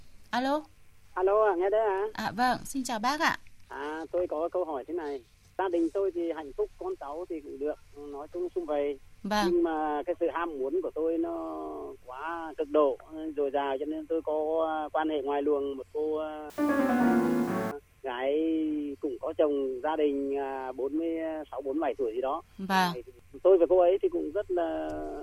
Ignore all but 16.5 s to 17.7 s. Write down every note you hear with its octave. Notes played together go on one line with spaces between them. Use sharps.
D4
C#4
C4
B3
E3 A3 A#3 C#4 F4
B3
A2 F#3 A3